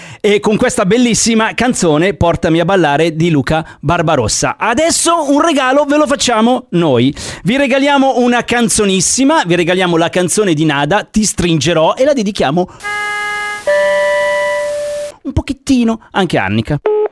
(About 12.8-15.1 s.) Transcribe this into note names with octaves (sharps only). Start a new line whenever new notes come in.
G#4
D5 B5 A6